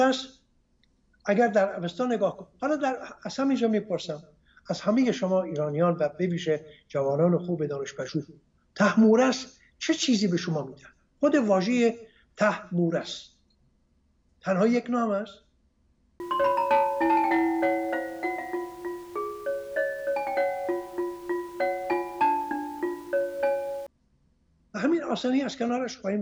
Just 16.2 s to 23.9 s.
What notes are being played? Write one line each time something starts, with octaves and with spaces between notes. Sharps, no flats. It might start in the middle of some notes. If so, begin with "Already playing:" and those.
Already playing: F4
C6
C#5 B5
A#5
C#5 A5
E4 G#5
A5
G#5
G5
E4 F#5
C#5 F#5
C5 F5
F4 F#5
F5
F4
F4
G#4
C#5
C#5 D#5
C#5
G#5
G5
C#5 F#5
F4
F4
F4
C#5 F#5
F4 G#5
D4 A5
D4
F4
C#5
C#5 G#5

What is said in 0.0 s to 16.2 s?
است اگر در اوستا نگاه کن حالا در از همینجا می‌پرسم. از همه شما ایرانیان و بویژه جوانان خوب دانش پژوه تحمور است چه چیزی به شما میدن؟ خود واژه تحمور است تنها یک نام است.